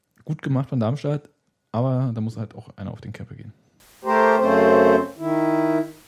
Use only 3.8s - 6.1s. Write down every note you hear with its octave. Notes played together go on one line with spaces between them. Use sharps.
A3 G4 A#4 C5
F#2 C#3 A3 C4 C5
D#3 E4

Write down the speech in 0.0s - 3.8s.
gut gemacht von Darmstadt, aber da muss halt auch einer auf den Camper gehen.